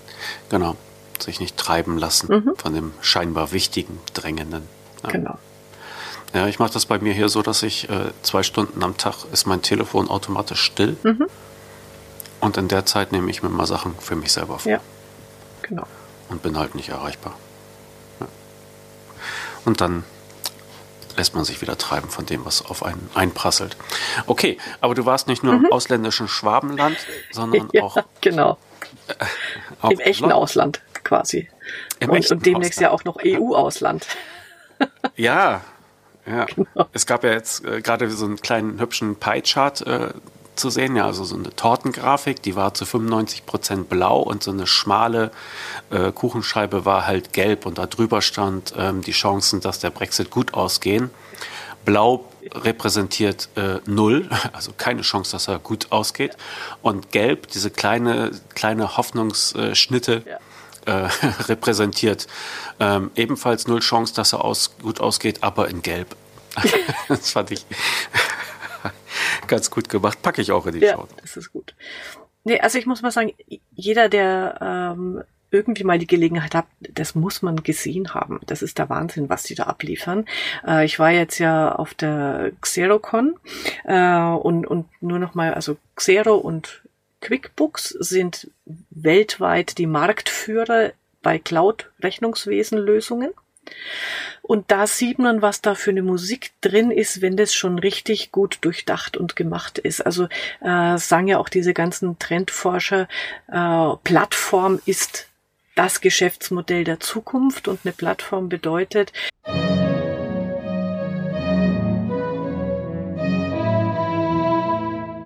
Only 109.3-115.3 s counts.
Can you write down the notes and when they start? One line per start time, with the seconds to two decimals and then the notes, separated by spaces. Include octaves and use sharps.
109.48 F#2 C#3 E3 D#5
109.86 E2 C#3 E3 C#5
110.22 A2 F#3
110.59 G#2 F#3 D#5
110.97 G#2 D#3 F#3 C#5
111.33 E2 C#3 F#3 D#5
111.71 A2 F#3
112.08 E2 C#3 E3 B4
112.45 E2 B2 F#3 C#5
112.82 F#2 E3
113.18 F#2 C#3 F#3 D#5
113.55 A2 F#3 E4
113.92 G#2 E3 E4
114.30 E2 B2 F#3
114.66 A2 E3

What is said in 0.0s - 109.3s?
genau. Sich nicht treiben lassen mhm. von dem scheinbar wichtigen, drängenden. Ja. Genau. Ja, ich mache das bei mir hier so, dass ich äh, zwei Stunden am Tag ist mein Telefon automatisch still. Mhm. Und in der Zeit nehme ich mir mal Sachen für mich selber vor. Ja, genau. Und bin halt nicht erreichbar. Ja. Und dann lässt man sich wieder treiben von dem, was auf einen einprasselt. Okay, aber du warst nicht nur mhm. im ausländischen Schwabenland, sondern ja, auch. Genau. Äh, Im echten Land. Ausland quasi. Im und, und demnächst Ausland. ja auch noch EU-Ausland. Ja, ja, genau. es gab ja jetzt äh, gerade so einen kleinen hübschen Pie-Chart äh, zu sehen, ja, also so eine Tortengrafik, die war zu 95 Prozent blau und so eine schmale äh, Kuchenscheibe war halt gelb und da drüber stand ähm, die Chancen, dass der Brexit gut ausgehen. Blau repräsentiert äh, null, also keine Chance, dass er gut ausgeht. Und gelb, diese kleine, kleine Hoffnungsschnitte, ja äh, repräsentiert. Ähm, ebenfalls null Chance, dass er aus, gut ausgeht, aber in Gelb. das fand ich ganz gut gemacht. Packe ich auch in die ja, Show. Das ist gut. Nee, also ich muss mal sagen, jeder, der ähm, irgendwie mal die Gelegenheit hat, das muss man gesehen haben. Das ist der Wahnsinn, was die da abliefern. Äh, ich war jetzt ja auf der Xerocon äh, und, und nur noch mal, also Xero und QuickBooks sind weltweit die Marktführer bei Cloud-Rechnungswesen-Lösungen. Und da sieht man, was da für eine Musik drin ist, wenn das schon richtig gut durchdacht und gemacht ist. Also äh, sagen ja auch diese ganzen Trendforscher, äh, Plattform ist das Geschäftsmodell der Zukunft und eine Plattform bedeutet